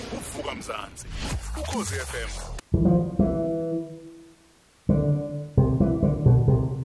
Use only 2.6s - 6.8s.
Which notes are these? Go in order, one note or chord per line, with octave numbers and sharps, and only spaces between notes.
E3
F3
E3
D3
C3
E3
D3
B2
C3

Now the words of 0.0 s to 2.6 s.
Uvuka mzansi. Ukhosi FM